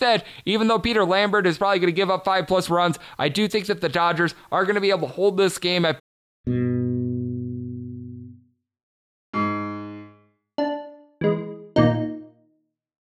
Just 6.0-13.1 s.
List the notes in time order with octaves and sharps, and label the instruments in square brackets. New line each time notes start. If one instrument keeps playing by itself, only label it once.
[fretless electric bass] G2 B2
[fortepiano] G#2
[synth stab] D4
E3 G#3
A#2 D#3 D#4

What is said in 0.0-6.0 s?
that even though Peter Lambert is probably going to give up five plus runs, I do think that the Dodgers are going to be able to hold this game at